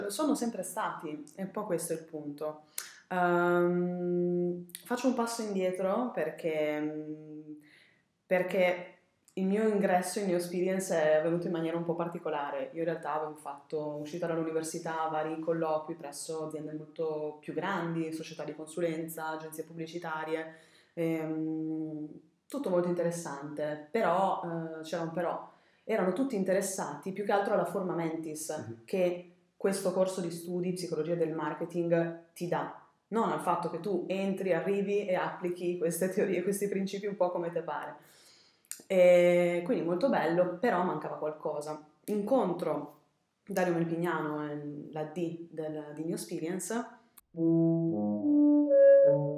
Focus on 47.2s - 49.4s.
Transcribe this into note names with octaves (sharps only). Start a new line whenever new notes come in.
E3
G#2
D4
C#5
D3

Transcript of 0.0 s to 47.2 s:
Lo sono sempre stati, e un po' questo è il punto. Um, faccio un passo indietro perché, perché il mio ingresso, il mio experience è venuto in maniera un po' particolare. Io in realtà avevo fatto, uscita dall'università, vari colloqui presso aziende molto più grandi, società di consulenza, agenzie pubblicitarie, ehm, tutto molto interessante, però eh, c'era un però. Erano tutti interessati più che altro alla forma mentis uh-huh. che questo corso di studi, psicologia del marketing, ti dà non al fatto che tu entri, arrivi e applichi queste teorie, questi principi un po' come te pare. E quindi molto bello, però mancava qualcosa. Incontro Dario Melpignano, la D del, di New Experience,